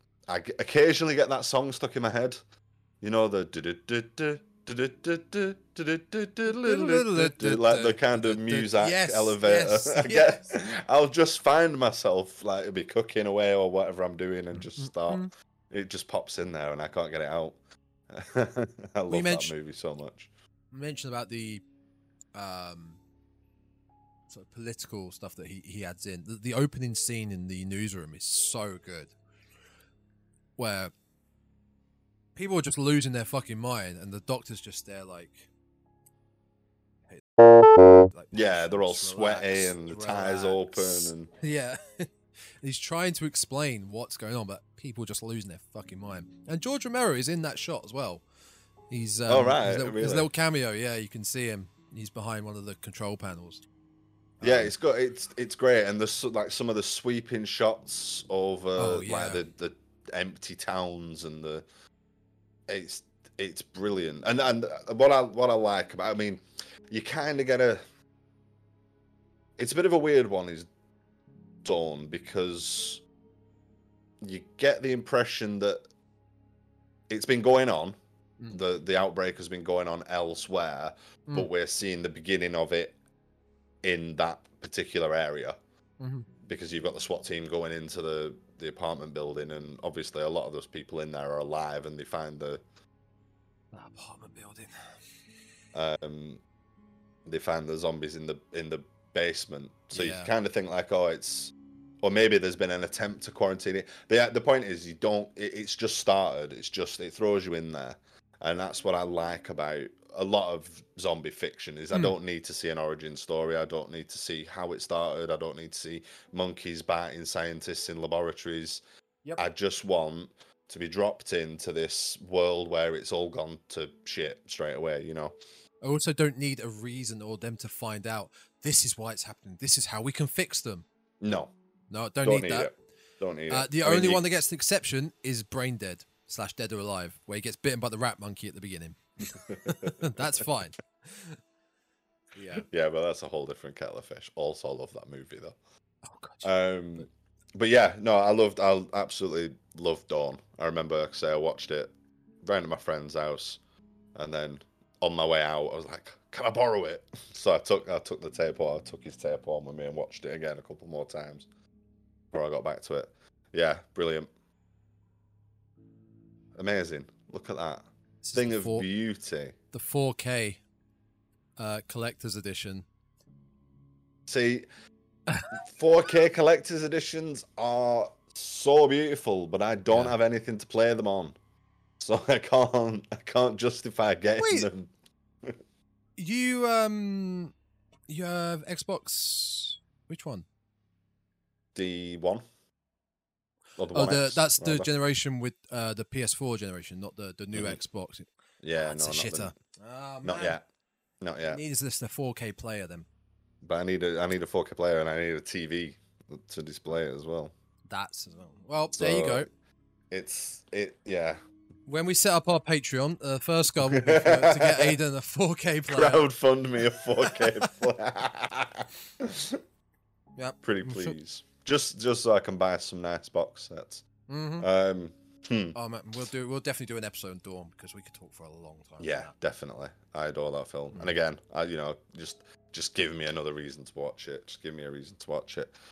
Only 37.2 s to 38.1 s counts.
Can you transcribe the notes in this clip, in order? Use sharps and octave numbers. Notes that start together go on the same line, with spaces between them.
A#2
A4
F#2